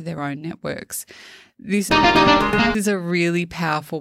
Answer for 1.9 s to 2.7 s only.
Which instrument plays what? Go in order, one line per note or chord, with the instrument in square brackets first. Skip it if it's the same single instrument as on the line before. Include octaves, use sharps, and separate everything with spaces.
[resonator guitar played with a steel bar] G3 A#3 [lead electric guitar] D#4
[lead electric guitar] F4
[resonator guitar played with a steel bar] G3 A#3 [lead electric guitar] D#4
[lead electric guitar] D4
[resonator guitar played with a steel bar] G#3
G#3
[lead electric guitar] A#3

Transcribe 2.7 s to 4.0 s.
is a really powerful